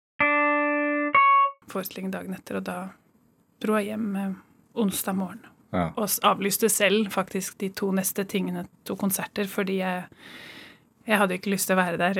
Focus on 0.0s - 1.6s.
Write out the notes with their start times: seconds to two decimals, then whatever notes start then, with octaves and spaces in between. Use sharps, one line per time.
0.20 D4
1.15 C#5